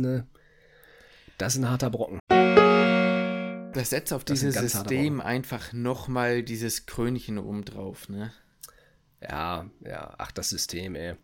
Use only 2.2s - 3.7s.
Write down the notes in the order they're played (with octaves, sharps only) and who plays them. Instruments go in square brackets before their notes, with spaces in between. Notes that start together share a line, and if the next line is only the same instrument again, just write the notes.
[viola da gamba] F#3 A#3 [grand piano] F#4
[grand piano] G#4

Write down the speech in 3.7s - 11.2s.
Das setzt auf dieses System einfach nochmal dieses Krönchen oben drauf, ne? Ja, ja, ach, das System, ey.